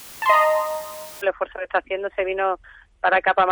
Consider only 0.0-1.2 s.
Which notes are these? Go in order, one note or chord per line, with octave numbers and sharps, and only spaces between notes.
D#5 A5 A#5 C6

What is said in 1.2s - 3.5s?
el esfuerzo que está haciendo, se vino para acá, para